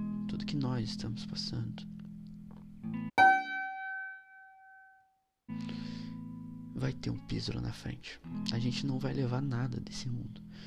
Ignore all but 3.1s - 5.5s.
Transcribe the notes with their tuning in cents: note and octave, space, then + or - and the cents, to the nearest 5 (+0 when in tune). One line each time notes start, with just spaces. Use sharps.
G5 -40